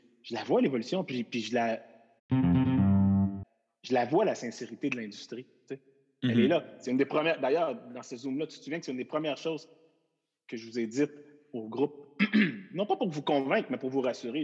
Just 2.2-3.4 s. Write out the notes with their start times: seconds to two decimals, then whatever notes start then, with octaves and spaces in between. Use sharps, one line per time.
2.32 C3
2.43 F2
2.55 C3
2.66 C3
2.78 G2